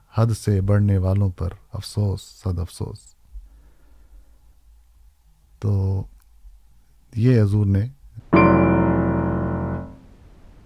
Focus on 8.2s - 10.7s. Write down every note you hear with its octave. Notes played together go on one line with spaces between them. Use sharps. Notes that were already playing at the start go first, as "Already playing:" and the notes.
F1 E3 F#3 D5 C6 D7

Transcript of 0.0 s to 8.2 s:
حد سے بڑھنے والوں پر افسوس، صد افسوس۔ تو یہ حضور نے